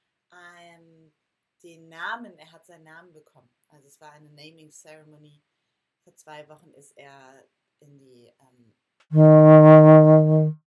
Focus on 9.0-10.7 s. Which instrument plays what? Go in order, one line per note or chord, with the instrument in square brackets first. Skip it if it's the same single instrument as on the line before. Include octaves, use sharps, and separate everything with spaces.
[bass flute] D#3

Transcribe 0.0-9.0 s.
Ähm, den Namen, er hat seinen Namen bekommen. Also es war eine Naming Ceremony. Vor zwei Wochen ist er in die ähm,